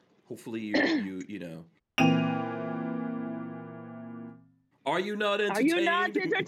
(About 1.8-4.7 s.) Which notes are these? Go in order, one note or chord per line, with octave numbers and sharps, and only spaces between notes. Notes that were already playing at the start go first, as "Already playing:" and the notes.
A#2 E3 C4 D#7 F7